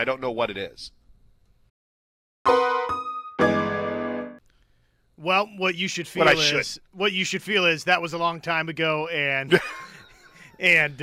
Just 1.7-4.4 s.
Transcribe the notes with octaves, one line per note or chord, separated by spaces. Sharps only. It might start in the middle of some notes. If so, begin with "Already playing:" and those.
A#4 B4 F#5 B5 C6 D#6
D#6
G1 E3 G#3 G#4 D6 G#6